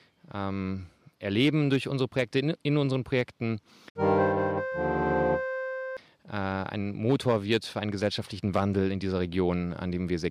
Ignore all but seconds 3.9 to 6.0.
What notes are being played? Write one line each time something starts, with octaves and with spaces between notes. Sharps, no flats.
G2 D#3 G3 A#4
C5
C5
C5
D#2 D3 F3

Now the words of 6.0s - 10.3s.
äh, ein Motor wird für einen gesellschaftlichen Wandel in dieser Region, an dem wir sehr